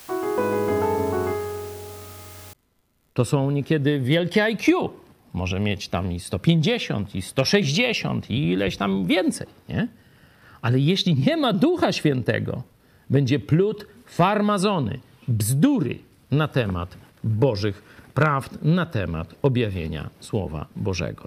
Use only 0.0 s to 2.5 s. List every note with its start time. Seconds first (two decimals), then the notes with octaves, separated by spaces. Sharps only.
0.09 E4 F#4
0.23 G#4
0.38 G#2 B4
0.52 G#4
0.68 F#2 G#4
0.82 A4
0.97 F#2 G#4
1.12 F#4
1.27 G#4